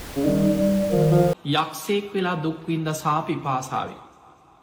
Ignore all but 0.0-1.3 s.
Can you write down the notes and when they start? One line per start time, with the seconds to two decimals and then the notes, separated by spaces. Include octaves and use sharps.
0.16 C#3
0.25 D#3 G3
0.58 G3
0.92 D#3 F3
1.12 F3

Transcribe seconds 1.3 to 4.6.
යක්ෂයෙක් වෙලා දුක්වින්ද සාපි පාසාාවේ.